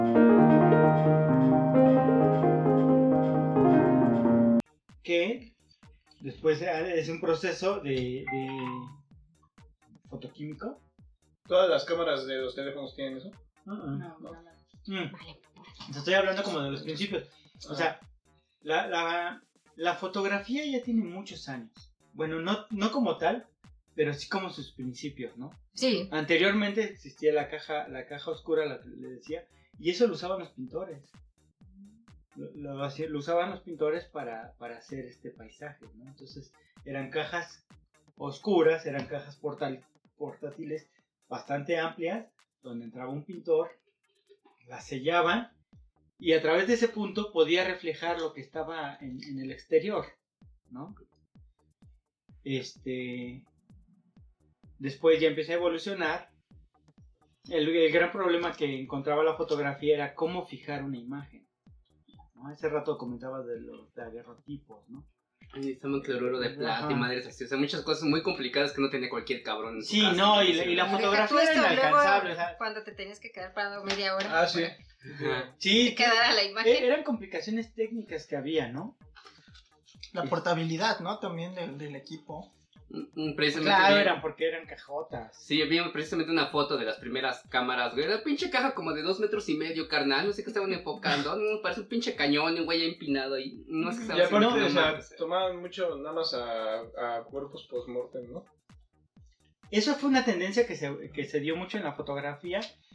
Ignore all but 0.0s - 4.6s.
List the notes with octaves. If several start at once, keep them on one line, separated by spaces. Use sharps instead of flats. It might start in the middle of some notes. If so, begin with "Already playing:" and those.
Already playing: A#2 F4
A#3 D#4
G#4
D#3 F4
D#4
D#3 F4
A#4
D#3
D#3
C3
D#3
C4 C5
D#5
C4 C5
A#4
D#3 G#4
D#3 F4
C4 G#4
C4
D#3
D#3
C3 G#4
F4
D#4
C3 F4
A#2
A#2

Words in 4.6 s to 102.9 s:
que después es un proceso de, de fotoquímico. ¿Todas las cámaras de los teléfonos tienen eso? No, no, no. Mm. Estoy hablando como de los principios. O sea, la, la, la fotografía ya tiene muchos años. Bueno, no, no como tal, pero sí como sus principios, ¿no? Sí. Anteriormente existía la caja, la caja oscura, la que le decía, y eso lo usaban los pintores. Lo, lo lo usaban los pintores para, para hacer este paisaje, ¿no? Entonces eran cajas oscuras, eran cajas portátiles bastante amplias, donde entraba un pintor, las sellaban, y a través de ese punto podía reflejar lo que estaba en, el exterior, ¿no? Este, Después ya empecé a evolucionar. El gran problema que encontraba la fotografía era cómo fijar una imagen. ¿No? Hace rato comentaba de los daguerrotipos, ¿no? Necesitamos cloruro de plata Ajá. y madres así. O sea, muchas cosas muy complicadas que no tiene cualquier cabrón. en su Sí, casa, no, y la- y la fotografía era luego, inalcanzable. o sea, Cuando te tenías que quedar parado media hora. Ah, sí. Sí, Que quedara la e- imagen. eran complicaciones técnicas que había, ¿no? La portabilidad, ¿no? También del, del equipo. Precisamente. Claro, vi- eran porque eran cajotas. Sí, vi precisamente una foto de las primeras cámaras, güey. Era pinche caja como de dos metros y medio, carnal. No sé qué estaban enfocando. No, parece un pinche cañón y un güey empinado ahí. No sé qué Y estaban aparte, haciendo, o sea, tomaban mucho nada más a, a cuerpos post-mortem, ¿no? Eso fue una tendencia que se, que se dio mucho en la fotografía,